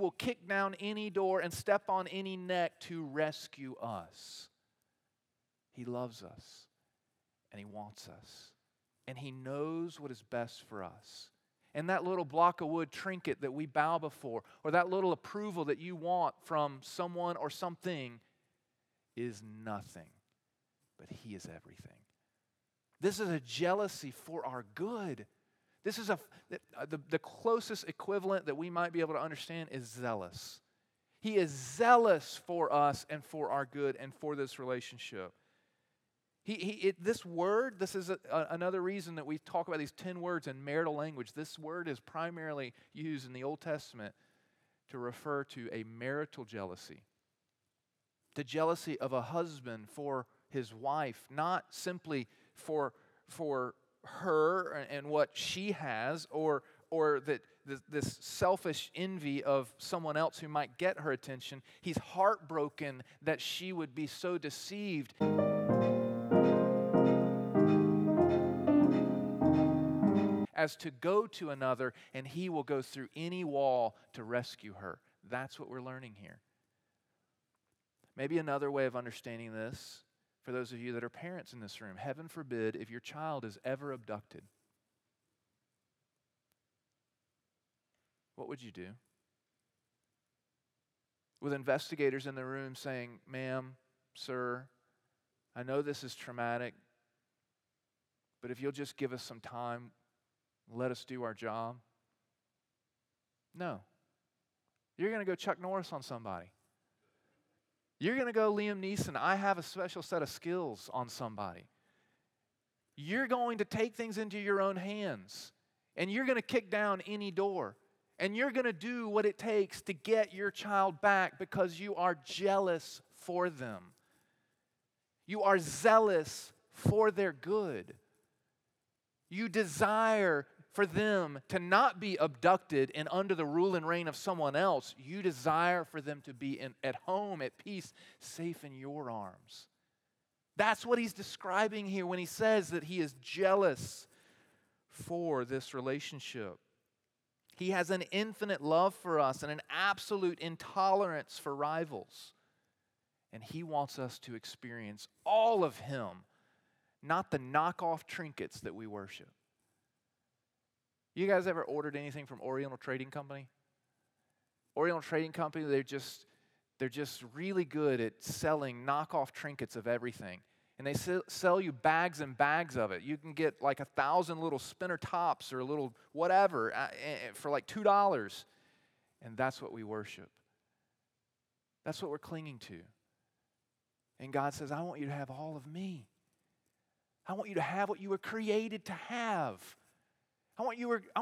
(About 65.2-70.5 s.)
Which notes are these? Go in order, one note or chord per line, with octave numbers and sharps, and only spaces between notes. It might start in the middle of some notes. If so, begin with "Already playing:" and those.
Already playing: G#2 D#3 G3 A#4
D5
A#2 G3 C5
C3 F3 G#3 A#4
C5
C3 F3 G#3 A#4
G#2 D#3 G#3 G4
D#4
F2 C3 F3 G#3 F4
D4
C3 F3 G#3 D#4
F2 C3 D#3 D#4
G#2 G3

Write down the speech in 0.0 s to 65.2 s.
will kick down any door and step on any neck to rescue us. He loves us and He wants us. And He knows what is best for us. And that little block of wood trinket that we bow before, or that little approval that you want from someone or something, is nothing. But He is everything. This is a jealousy for our good. This is a, the, the closest equivalent that we might be able to understand is zealous. He is zealous for us and for our good and for this relationship. He, he, it, this word, this is a, a, another reason that we talk about these 10 words in marital language. This word is primarily used in the Old Testament to refer to a marital jealousy. The jealousy of a husband for his wife, not simply for, for her and what she has or or that this selfish envy of someone else who might get her attention. He's heartbroken that she would be so deceived